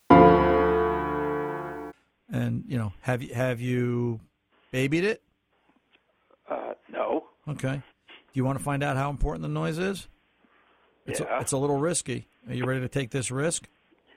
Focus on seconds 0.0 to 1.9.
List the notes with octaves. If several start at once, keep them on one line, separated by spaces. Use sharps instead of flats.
D2 F3 F5 B5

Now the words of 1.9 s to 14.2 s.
And you know, have you have you babied it? Uh, no. Okay. Do you want to find out how important the noise is? It's Yeah. a, it's a little risky. Are you ready to take this risk?